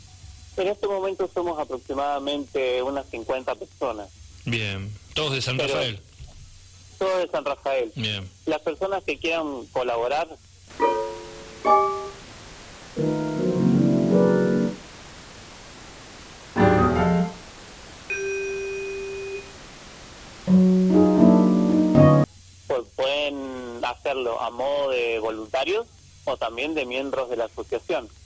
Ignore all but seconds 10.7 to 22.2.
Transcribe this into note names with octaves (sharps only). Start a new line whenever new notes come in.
F4 A4 C#5
G4 D#5 G#5 D6
D#3 A3 D#4 F4 A#4 B4
F3 F#3 B3 F#4 A#4 C5
C#3 E3 F#3 A#3 C4
C#3 E3 A#3 C4 D4 E4
F#3 G#4 A#4 B4 D5
A#3 D4
D1 G#2 G3 D4 G5 A6
E1 E2 D#6
F3 G#3 A4 F5
G4 D#7
F#3
D#4 F4 G#4
F#3 A#3 D4 E4
D#4
D3 B3 C#4 F4 C#5 D#5